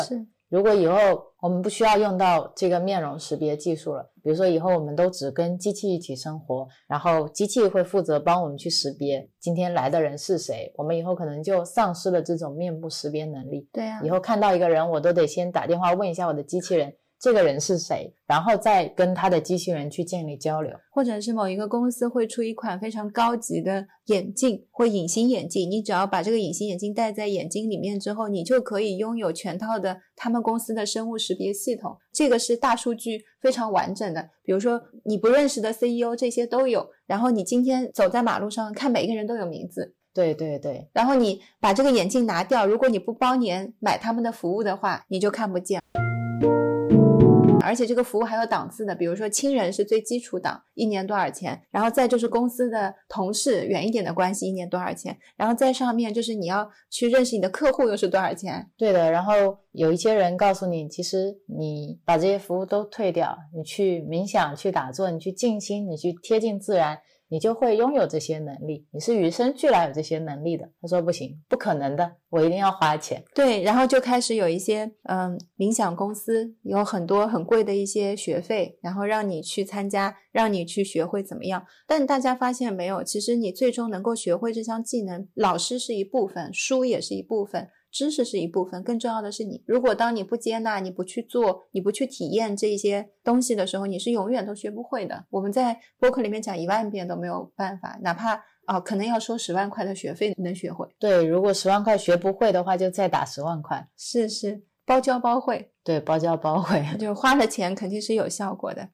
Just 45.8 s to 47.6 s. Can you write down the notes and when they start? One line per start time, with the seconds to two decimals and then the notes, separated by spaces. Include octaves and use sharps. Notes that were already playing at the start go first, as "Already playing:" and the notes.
45.95 A#2 F5
46.41 D4 A#4
46.90 C#3 G3 A3 E4
47.20 A#2 D#3 B3 C#4 F#4 A4
47.44 F3 G#4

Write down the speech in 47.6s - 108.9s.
而且这个服务还有档次的，比如说亲人是最基础档，一年多少钱？然后再就是公司的同事远一点的关系，一年多少钱？然后在上面就是你要去认识你的客户又是多少钱？对的，然后有一些人告诉你，其实你把这些服务都退掉，你去冥想、去打坐、你去静心、你去贴近自然，你就会拥有这些能力。你是与生俱来有这些能力的。他说不行，不可能的，我一定要花钱。对，然后就开始有一些嗯冥想公司有很多很贵的一些学费，然后让你去参加，让你去学会怎么样。但大家发现没有，其实你最终能够学会这项技能，老师是一部分，书也是一部分。知识是一部分，更重要的是你。如果当你不接纳、你不去做、你不去体验这些东西的时候，你是永远都学不会的。我们在播客里面讲一万遍都没有办法，哪怕哦，可能要收十万块的学费能学会。对，如果十万块学不会的话，就再打十万块。是是，包教包会，对，包教包会， 就花了钱肯定是有效果的。